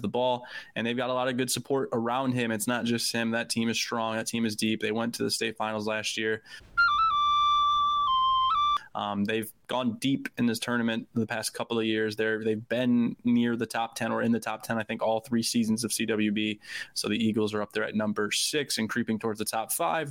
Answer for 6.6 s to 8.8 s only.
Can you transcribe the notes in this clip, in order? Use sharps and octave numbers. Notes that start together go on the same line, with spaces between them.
F6
D6
E6
D6
C6
E6
D6